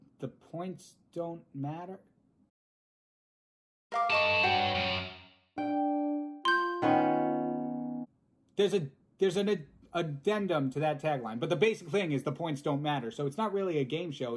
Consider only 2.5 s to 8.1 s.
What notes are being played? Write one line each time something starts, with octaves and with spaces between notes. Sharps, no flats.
A#4 F5 D6
G2 A4 D#5 A5 C#6
F#4 C#5 G5
F#2
D4 G5
F4 C6 G6
D#3 B3 C#4